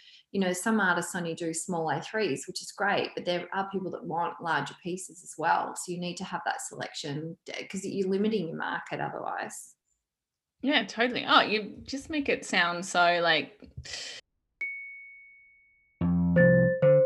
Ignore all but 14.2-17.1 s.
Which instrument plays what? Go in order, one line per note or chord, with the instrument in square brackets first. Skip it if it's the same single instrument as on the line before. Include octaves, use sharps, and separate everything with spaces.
[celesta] C#7
[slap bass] F2
[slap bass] C2 F3 [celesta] C5 A6
[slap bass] D3 [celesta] C5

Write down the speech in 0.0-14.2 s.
you know, some artists only do small A3s, which is great, but there are people that want larger pieces as well. So you need to have that selection because you're limiting your market otherwise. Yeah, totally. Oh, you just make it sound so like